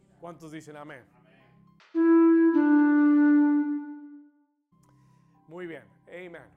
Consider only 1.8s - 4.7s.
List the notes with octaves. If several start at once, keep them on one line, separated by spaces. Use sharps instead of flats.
E4
D4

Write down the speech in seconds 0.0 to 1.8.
¿Cuántos dicen amén?